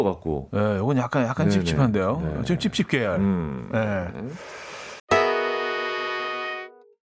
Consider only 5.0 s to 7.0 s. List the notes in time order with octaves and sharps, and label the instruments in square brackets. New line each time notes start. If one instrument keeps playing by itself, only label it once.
[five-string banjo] B3 E5 [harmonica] F#4 D#5 [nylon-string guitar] G#4 A#4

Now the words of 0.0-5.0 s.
같고. 예, 네, 이건 약간 약간 네네. 찝찝한데요. 네. 좀 찝찝 계열. 음. 네.